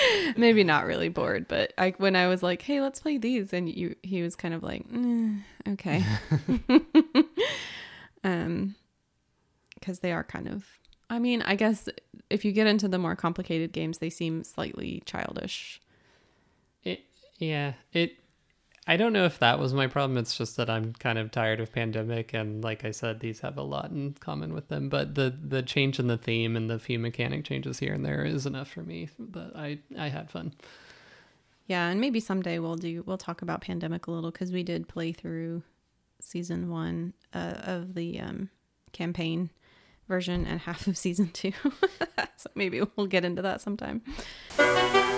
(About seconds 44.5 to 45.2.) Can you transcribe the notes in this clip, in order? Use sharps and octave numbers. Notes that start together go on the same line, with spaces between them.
B2 D4
F#4
B2 G4